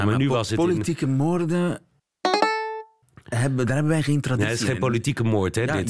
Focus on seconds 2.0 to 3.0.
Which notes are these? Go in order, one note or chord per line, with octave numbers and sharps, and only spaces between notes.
F#4
G#4
A4